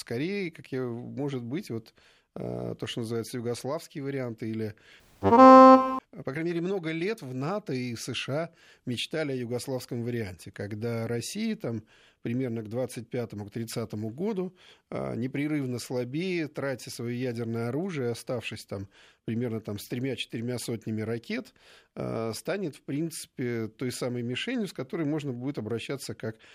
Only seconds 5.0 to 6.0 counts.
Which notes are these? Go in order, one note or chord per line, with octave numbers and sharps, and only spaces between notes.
G2
A#3
C4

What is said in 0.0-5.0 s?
Скорее, как я, может быть, вот э, то, что называется югославские варианты, или,